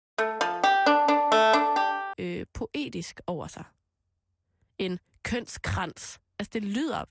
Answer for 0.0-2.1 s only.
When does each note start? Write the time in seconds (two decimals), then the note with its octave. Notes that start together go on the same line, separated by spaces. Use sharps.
0.18 A3
0.41 F3
0.64 G4
0.86 D4
1.08 D4
1.32 A3
1.53 D4
1.76 G4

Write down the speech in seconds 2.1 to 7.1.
øh, poetisk over sig. En kønskrans. Altså, det lyder